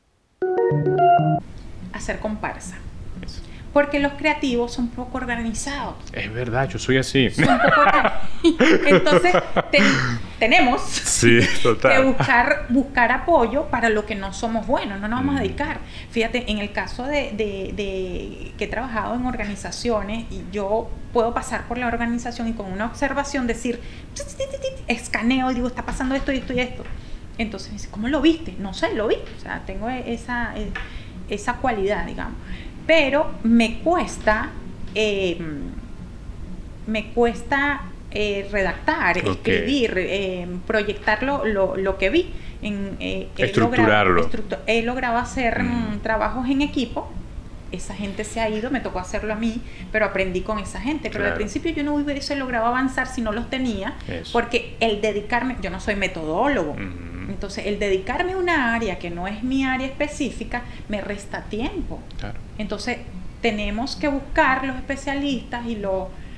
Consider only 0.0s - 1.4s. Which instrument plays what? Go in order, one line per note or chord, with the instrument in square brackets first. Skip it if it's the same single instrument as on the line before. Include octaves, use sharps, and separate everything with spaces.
[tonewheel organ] F#4
A#4
D3
F#4
F5
D#3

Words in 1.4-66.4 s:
hacer comparsa. Porque los creativos son poco organizados. Es verdad, yo soy así. Son poco organ- Entonces, te- tenemos Sí, que buscar, buscar apoyo para lo que no somos buenos, no nos vamos a Mm. dedicar. Fíjate, en el caso de, de- de que he trabajado en organizaciones y yo puedo pasar por la organización y con una observación decir, escaneo y digo, está pasando esto y esto y esto. Entonces me dice, ¿cómo lo viste? No sé, lo vi. O sea, tengo esa, eh, esa cualidad, digamos. Pero me cuesta, eh, me cuesta eh, redactar, escribir, eh, proyectar lo, lo, lo que vi. En, eh, he Estructurarlo. logrado- estructu- he logrado hacer Mm. mm, trabajos en equipo. Esa gente se ha ido, me tocó hacerlo a mí, pero aprendí con esa gente. Pero al principio yo no hubiese logrado avanzar si no los tenía, Eso. porque el dedicarme, yo no soy metodólogo, Ujú, entonces el dedicarme a una área que no es mi área específica me resta tiempo. claro. Entonces, tenemos que buscar los especialistas y lo